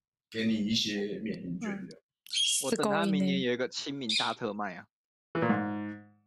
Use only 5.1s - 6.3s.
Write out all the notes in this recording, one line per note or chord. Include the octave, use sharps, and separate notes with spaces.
E3
A#2
G#2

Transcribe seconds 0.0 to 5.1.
给你一些免运券的，我等他明年有一个清明大特卖啊，